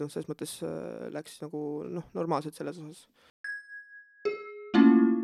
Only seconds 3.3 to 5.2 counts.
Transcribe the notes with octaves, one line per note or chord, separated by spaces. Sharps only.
G#6
G#4
A3 A#3 C#4 E4 F4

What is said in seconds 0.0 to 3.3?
noh, selles mõttes äh, läks nagu noh, normaalselt selles osas.